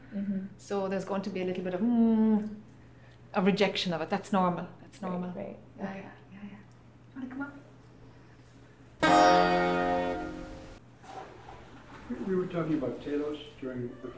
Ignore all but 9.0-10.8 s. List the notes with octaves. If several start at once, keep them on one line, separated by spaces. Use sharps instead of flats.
F2 D#4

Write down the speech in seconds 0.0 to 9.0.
Mhm. So there's going to be a little bit of mm, a rejection of it. That's normal. That's normal. Right. Yeah, yeah, yeah, yeah. You want to come up?